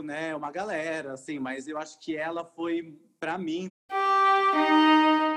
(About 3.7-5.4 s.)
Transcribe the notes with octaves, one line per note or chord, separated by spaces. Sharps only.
G4
D#4